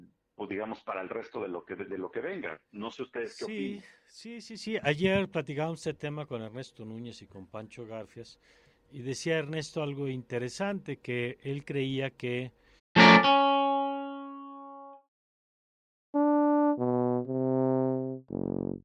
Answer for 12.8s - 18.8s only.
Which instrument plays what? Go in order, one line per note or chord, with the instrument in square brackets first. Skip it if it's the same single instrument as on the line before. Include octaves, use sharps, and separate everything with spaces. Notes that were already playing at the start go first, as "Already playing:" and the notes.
[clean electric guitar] F3 A3 C#4 A#4 D5
C#4
[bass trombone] D4
B2
C3
F#1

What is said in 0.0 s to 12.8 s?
pues digamos para el resto de lo que de lo que venga. No sé ustedes qué sí, Sí, sí, sí. Ayer platicábamos este tema con Ernesto Núñez y con Pancho Garfias y decía Ernesto algo interesante que él creía que